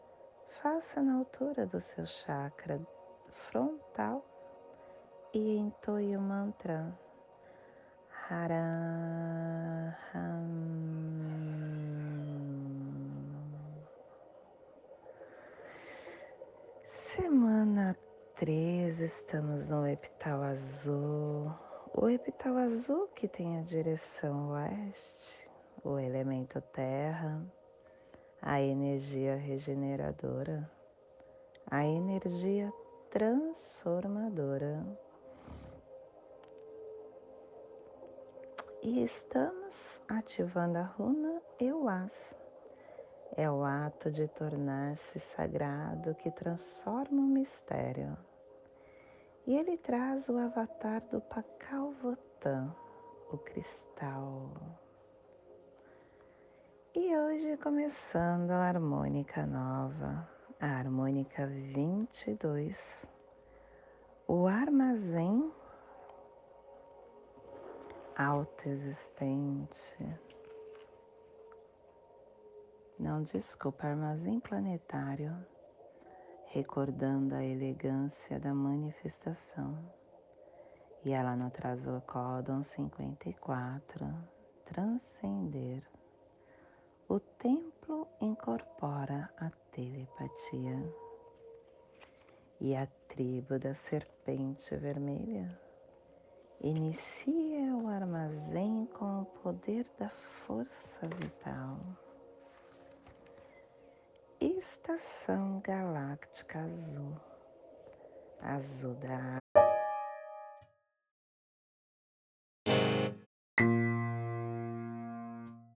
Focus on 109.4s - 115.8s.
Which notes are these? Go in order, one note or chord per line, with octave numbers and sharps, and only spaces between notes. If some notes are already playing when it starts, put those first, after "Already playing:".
D5 D#5 G#5
G#2 C3 D#3 F#3
A#2 B6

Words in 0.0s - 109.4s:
faça na altura do seu chakra frontal e entoie o mantra Haraham. Semana 13, estamos no epital azul. O epital azul que tem a direção oeste, o elemento terra a energia regeneradora, a energia transformadora. E estamos ativando a runa Euas. É o ato de tornar-se sagrado que transforma o mistério. E ele traz o avatar do Pakal Votan, o cristal. E hoje começando a harmônica nova, a harmônica 22, o armazém autoexistente. Não desculpa, armazém planetário, recordando a elegância da manifestação. E ela no atrasou Códon 54, transcender o templo incorpora a telepatia e a tribo da serpente vermelha inicia o armazém com o poder da força vital. Estação galáctica azul, azul da